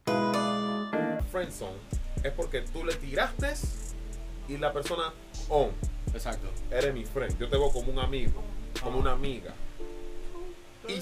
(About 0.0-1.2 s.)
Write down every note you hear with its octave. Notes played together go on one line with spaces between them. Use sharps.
B1 G#3 E4 B4 F5
D5
D#3 E3 A3 A#3 D4 D#5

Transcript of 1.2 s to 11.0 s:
friendzone, es porque tú le tiraste y la persona, oh, Exacto. eres mi friend, yo te veo como un amigo, como una amiga. Y